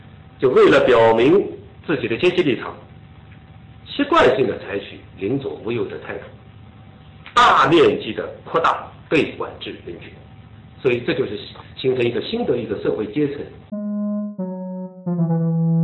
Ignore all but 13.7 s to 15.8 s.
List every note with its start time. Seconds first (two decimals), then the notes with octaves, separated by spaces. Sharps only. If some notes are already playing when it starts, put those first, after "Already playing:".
13.72 G#3
14.38 F#3
15.06 F3
15.18 E3
15.29 E3
15.40 E3